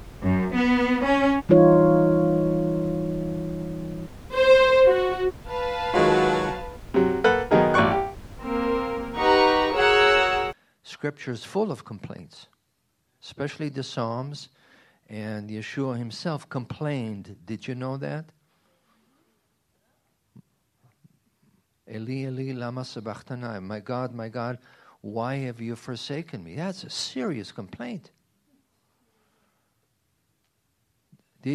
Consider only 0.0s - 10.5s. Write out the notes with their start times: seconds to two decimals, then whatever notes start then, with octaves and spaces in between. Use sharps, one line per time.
0.22 F#2
0.54 B3
1.04 C#4
1.49 E3 G3 D#4 F4 C#5
4.34 C5
4.87 F#4
5.48 B4 F5 A5
5.94 D#3 F#3 G#3 F4 F#4
6.94 C3 F#3
7.24 A#3 A4 B4 F#5
7.51 D#3 F#3 B3 D#4 G#4 A#4
7.74 A1 B2 D5 C#6 F#6
7.91 G4
8.40 A#3 C4 A#4
9.16 D#4 G4 B4 F#5 A#5 C#6
9.73 F#4 G#4 A#4 C#5 F#5 E6